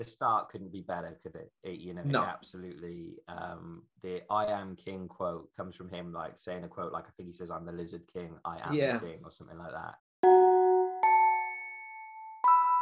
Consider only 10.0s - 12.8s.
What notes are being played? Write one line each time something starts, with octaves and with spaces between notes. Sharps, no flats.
F#4 F#5 A#5
A5 C#7
B5 E6